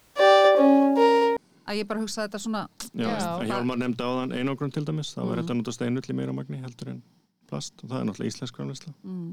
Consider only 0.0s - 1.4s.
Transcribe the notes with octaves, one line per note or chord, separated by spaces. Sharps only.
G4 D5
C#4
A#4